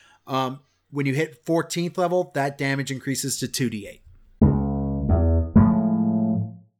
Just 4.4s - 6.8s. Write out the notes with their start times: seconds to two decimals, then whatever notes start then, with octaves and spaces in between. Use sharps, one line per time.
4.41 C#2
5.09 E2
5.55 A2 F3 G#3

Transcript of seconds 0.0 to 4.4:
Um, when you hit 14th level, that damage increases to 2d8